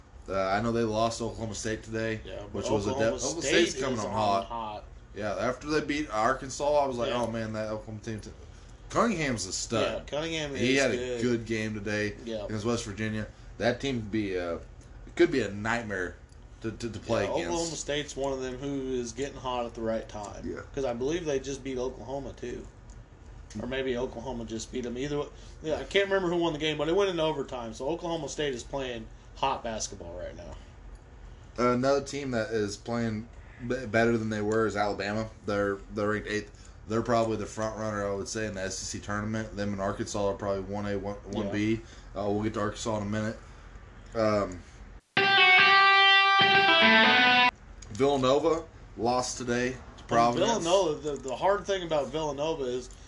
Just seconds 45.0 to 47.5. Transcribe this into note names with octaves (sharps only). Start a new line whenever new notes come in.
G4
F#4
G4
G4
G4
E4
A3
B3